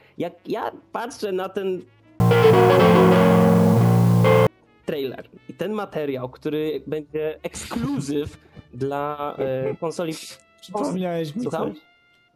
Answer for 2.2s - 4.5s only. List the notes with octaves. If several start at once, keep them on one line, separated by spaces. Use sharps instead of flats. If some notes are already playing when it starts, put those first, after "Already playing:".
Already playing: A#2 F3
A#4
A4
F#4 A#4
C#5
A2 F3 A4 C5
F#4 A#4
A#4 C#5
A#2 F3
A4 C5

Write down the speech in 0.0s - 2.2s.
jak ja patrzę na ten